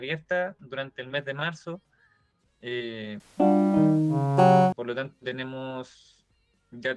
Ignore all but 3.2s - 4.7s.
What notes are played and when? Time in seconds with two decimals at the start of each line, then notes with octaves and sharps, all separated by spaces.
3.40 G3 D4 F4 F#4
3.74 D#3 D#4
4.06 C#3
4.38 F#3 G4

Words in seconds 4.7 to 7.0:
por lo tanto, tenemos ya